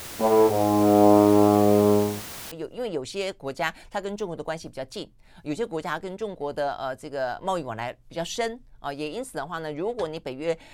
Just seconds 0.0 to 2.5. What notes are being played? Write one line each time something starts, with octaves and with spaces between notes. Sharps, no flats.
A2
G#2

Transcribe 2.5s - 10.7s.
有因为有些国家它跟中国的关系比较近，有些国家跟中国的呃这个贸易往来比较深啊。也因此的话呢，如果你北约